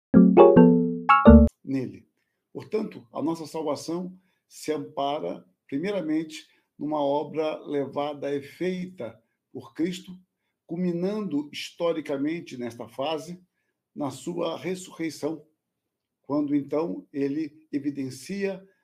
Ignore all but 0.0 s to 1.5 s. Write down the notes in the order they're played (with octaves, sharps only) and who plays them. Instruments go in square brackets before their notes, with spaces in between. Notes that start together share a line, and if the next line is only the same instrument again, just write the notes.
[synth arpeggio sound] F#3 A3 C4
F4 G4 G#4 A#4 C#5
F3 B3 A4
G#5 C#6 E6 F6
D2 A3 A#3 A4 D5